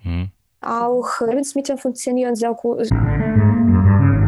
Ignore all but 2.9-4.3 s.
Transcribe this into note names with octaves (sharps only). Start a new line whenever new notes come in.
A1
D3
A3
G#2
A#3
F#2
G2
C#3
G#1